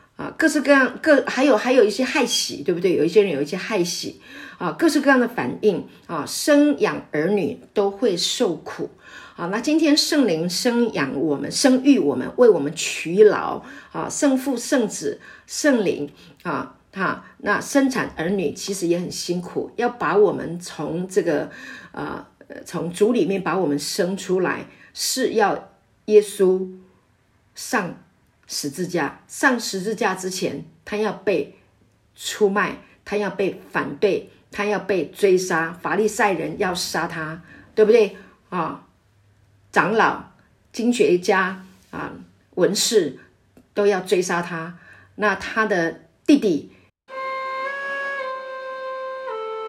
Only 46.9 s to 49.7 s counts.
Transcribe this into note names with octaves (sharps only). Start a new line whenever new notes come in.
C5
C#5
C5
A4